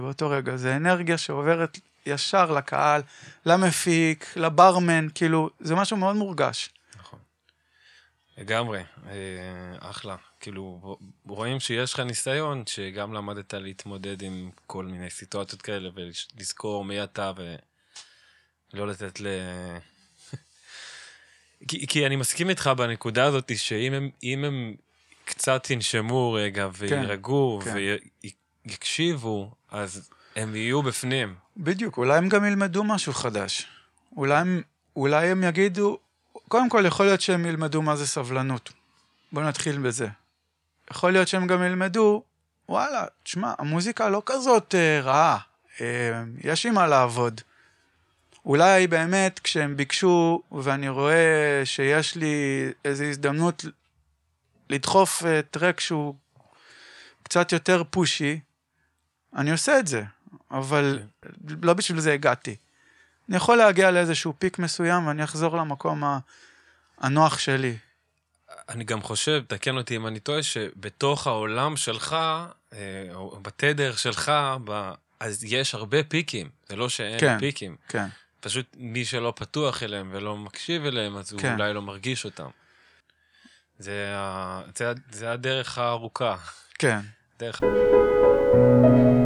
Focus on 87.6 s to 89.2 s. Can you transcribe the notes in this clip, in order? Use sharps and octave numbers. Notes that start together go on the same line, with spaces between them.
G#3 B4
G#4 B4
C#4 B4
B2
C#3 D#5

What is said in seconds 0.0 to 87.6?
באותו רגע. זה אנרגיה שעוברת ישר לקהל, למפיק, לברמן, כאילו, זה משהו מאוד מורגש. נכון. לגמרי, אה, אחלה. כאילו, רואים שיש לך ניסיון, שגם למדת להתמודד עם כל מיני סיטואציות כאלה, ולזכור מי אתה, ולא לתת ל... כי, כי אני מסכים איתך בנקודה הזאת, שאם הם, הם קצת ינשמו רגע, ויירגעו, כן. ויקשיבו, אז הם יהיו בפנים. בדיוק, אולי הם גם ילמדו משהו חדש. אולי הם, אולי הם יגידו, קודם כל יכול להיות שהם ילמדו מה זה סבלנות. בואו נתחיל בזה. יכול להיות שהם גם ילמדו, וואלה, תשמע, המוזיקה לא כזאת אה, רעה, אה, יש עם מה לעבוד. אולי באמת כשהם ביקשו, ואני רואה שיש לי איזו הזדמנות לדחוף אה, טרק שהוא קצת יותר פושי, אני עושה את זה, אבל לא בשביל זה הגעתי. אני יכול להגיע לאיזשהו פיק מסוים ואני אחזור למקום הנוח שלי. אני גם חושב, תקן אותי אם אני טועה, שבתוך העולם שלך, אה, או בתדר שלך, ב... אז יש הרבה פיקים. זה לא שאין כן. פיקים. כן, פשוט מי שלא פתוח אליהם ולא מקשיב אליהם, אז הוא כן. אולי לא מרגיש אותם. זה, ה... זה, זה הדרך הארוכה. כן, דרך